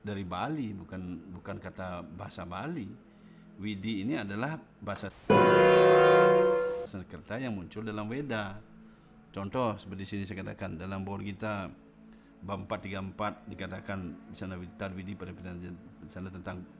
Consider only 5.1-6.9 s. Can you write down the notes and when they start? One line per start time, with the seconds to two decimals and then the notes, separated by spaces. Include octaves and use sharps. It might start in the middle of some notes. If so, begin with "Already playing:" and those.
5.30 D#3 F#3 F4 B4